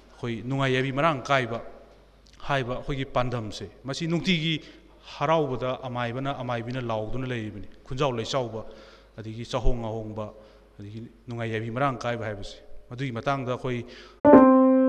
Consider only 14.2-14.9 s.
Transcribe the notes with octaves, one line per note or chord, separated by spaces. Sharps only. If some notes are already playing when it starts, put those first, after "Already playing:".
D4
C4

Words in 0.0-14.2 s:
어코이 누가 예비 마랑 까이바 하이바 어코이 반담세 마시 농티기 하라우보다 아마이바나 아마이비나 라우도나 레이비니 군자우 레샤우바 아디기 사홍아 홍바 아디기 누가 예비 마랑 까이바 하이바시 ꯃꯗꯨꯒꯤ ꯃꯇꯥꯡꯗ ꯑꯩꯈꯣꯏ